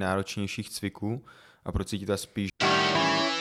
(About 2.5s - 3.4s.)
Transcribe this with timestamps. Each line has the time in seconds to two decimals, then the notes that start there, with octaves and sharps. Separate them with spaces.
2.61 A2 D#3 G3 C#4 D4 E4 F#5
2.95 E3 C#4 E4 C#5 G#5